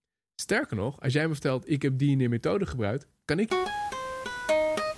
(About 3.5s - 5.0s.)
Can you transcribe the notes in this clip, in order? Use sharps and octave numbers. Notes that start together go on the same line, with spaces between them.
F#4
G#5
C5
B4
D#4
D#5